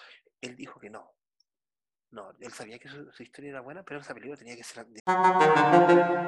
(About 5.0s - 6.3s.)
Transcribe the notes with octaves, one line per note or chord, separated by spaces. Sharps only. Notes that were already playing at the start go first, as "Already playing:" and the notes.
F#3
F#3
D#3
D3
F3
F3